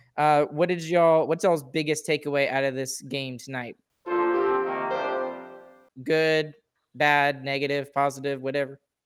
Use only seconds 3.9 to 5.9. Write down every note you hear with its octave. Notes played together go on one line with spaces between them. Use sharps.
F3 A#3 D4 F4 A4 C5
D3 F3 C4 G4
C3 D#3 A#3
F2 C3 G3 D4 G4 C5